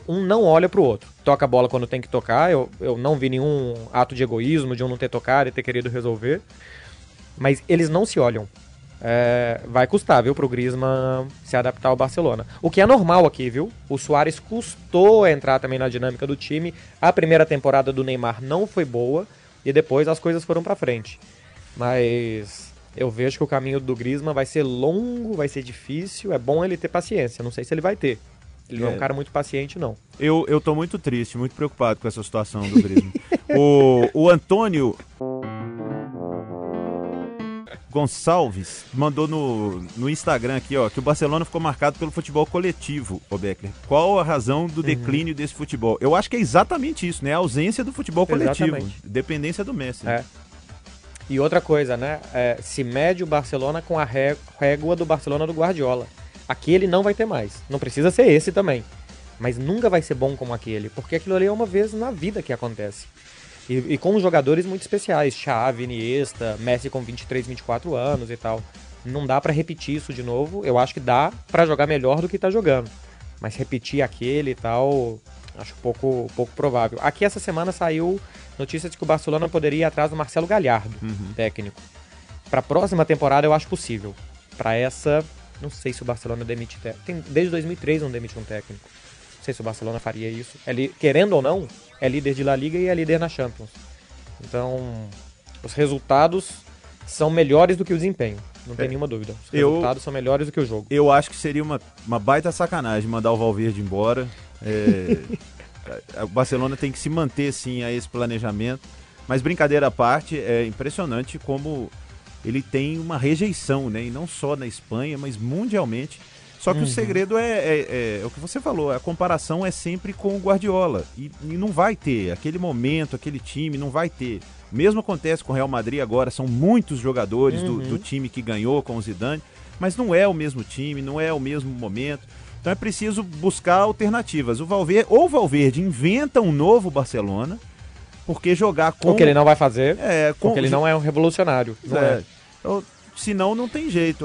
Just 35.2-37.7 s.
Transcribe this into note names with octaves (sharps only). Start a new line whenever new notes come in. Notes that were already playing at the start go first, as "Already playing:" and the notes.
Already playing: C3
A2
A#2
A2 D#3
C3
D3
C3
F2 A#2
A2
F2 F3
G3
A3
A#3
C4
A#3
C4
A#3
A3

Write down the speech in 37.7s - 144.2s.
Gonçalves mandou no, no Instagram aqui, ó, que o Barcelona ficou marcado pelo futebol coletivo, o Beckler. Qual a razão do uhum. declínio desse futebol? Eu acho que é exatamente isso, né? A ausência do futebol coletivo. Exatamente. Dependência do Messi. É. E outra coisa, né? É, se mede o Barcelona com a régua do Barcelona do Guardiola. Aqui ele não vai ter mais. Não precisa ser esse também mas nunca vai ser bom como aquele, porque aquilo ali é uma vez na vida que acontece. E, e com jogadores muito especiais, Xavi, Iniesta, Messi com 23, 24 anos e tal. Não dá para repetir isso de novo. Eu acho que dá para jogar melhor do que tá jogando. Mas repetir aquele e tal, acho pouco, pouco provável. Aqui essa semana saiu notícia de que o Barcelona poderia ir atrás do Marcelo Galhardo, uhum. técnico. Para a próxima temporada eu acho possível. Para essa, não sei se o Barcelona demite técnico. Desde 2003 não demite um técnico. Não sei se o Barcelona faria isso. É querendo ou não, é líder de La Liga e é líder na Champions. Então, os resultados são melhores do que o desempenho. Não tem é, nenhuma dúvida. Os eu, resultados são melhores do que o jogo. Eu acho que seria uma, uma baita sacanagem mandar o Valverde embora. É, o Barcelona tem que se manter, sim, a esse planejamento. Mas brincadeira à parte, é impressionante como ele tem uma rejeição, né? E não só na Espanha, mas mundialmente só que uhum. o segredo é, é, é, o que você falou, a comparação é sempre com o Guardiola. E, e, não vai ter, aquele momento, aquele time, não vai ter. Mesmo acontece com o Real Madrid agora, são muitos jogadores uhum. do, do time que ganhou com o Zidane, mas não é o mesmo time, não é o mesmo momento. Então é preciso buscar alternativas. O Valverde, ou o Valverde inventa um novo Barcelona, porque jogar com. O que ele não vai fazer. É, com... Porque ele não é um revolucionário. Não é. é. Então, senão não tem jeito.